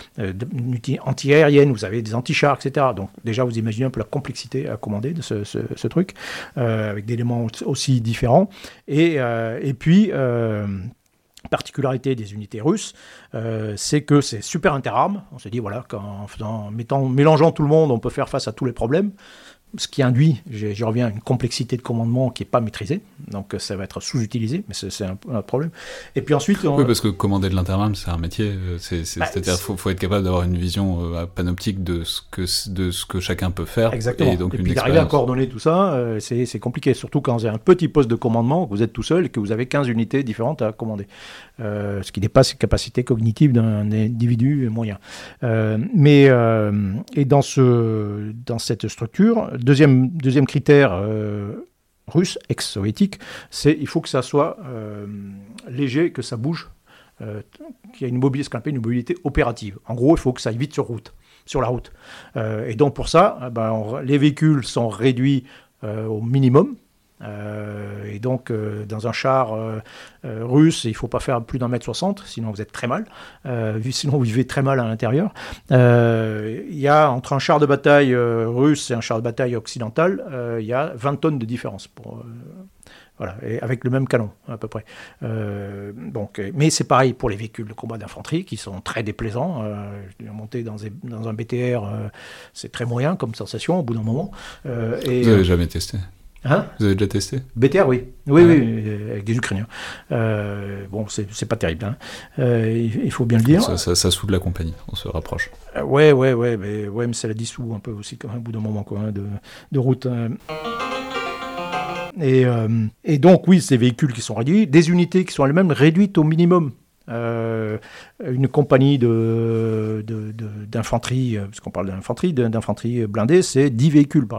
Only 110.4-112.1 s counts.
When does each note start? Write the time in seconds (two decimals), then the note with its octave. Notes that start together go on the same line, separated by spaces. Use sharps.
110.49 D#3
110.65 A#3
110.80 C4 G#4 C5
110.91 G#4 C5
110.95 C4
111.11 C4 G4 A#4
111.26 F4
111.42 C4
111.58 F3
111.72 D3 G#4 C5
111.89 F3
111.95 C5